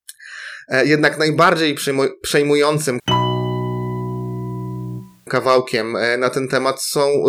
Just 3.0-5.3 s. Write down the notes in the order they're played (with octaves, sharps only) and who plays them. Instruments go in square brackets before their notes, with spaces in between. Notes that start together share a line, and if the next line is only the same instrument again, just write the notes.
[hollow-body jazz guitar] B1 [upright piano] B5 F#7